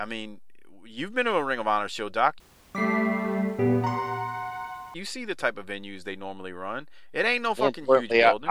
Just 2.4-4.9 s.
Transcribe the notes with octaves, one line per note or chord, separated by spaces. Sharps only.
G3 A3 D6 B6 C7
A#2 B3 G4
F#5 A#5 C6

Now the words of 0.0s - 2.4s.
I mean, you've been to a Ring of Honor show, Doc.